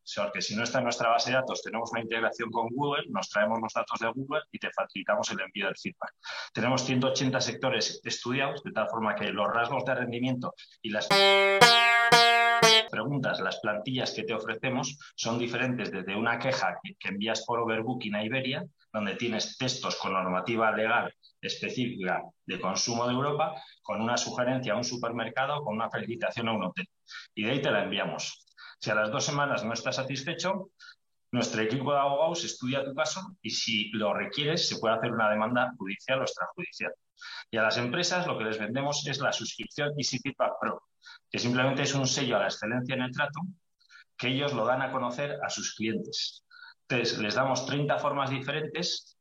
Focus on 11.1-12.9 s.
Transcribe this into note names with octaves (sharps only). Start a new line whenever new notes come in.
G3
A#3
A#3
A3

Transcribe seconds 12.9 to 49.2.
preguntas, las plantillas que te ofrecemos son diferentes desde una queja que, envías por Overbooking a Iberia, donde tienes textos con normativa legal específica de consumo de Europa, con una sugerencia a un supermercado, con una felicitación a un hotel. Y de ahí te la enviamos. Si a las dos semanas no estás satisfecho, nuestro equipo de abogados estudia tu caso y si lo requieres se puede hacer una demanda judicial o extrajudicial. Y a las empresas lo que les vendemos es la suscripción Easy Pro, que simplemente es un sello a la excelencia en el trato que ellos lo dan a conocer a sus clientes. Entonces, les damos 30 formas diferentes